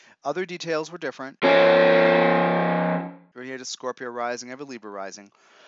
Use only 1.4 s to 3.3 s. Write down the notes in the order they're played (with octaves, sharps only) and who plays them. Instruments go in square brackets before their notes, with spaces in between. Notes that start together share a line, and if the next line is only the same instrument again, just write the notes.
[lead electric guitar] F3 C#4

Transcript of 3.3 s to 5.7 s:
He had a Scorpio rising, I have a Libra rising.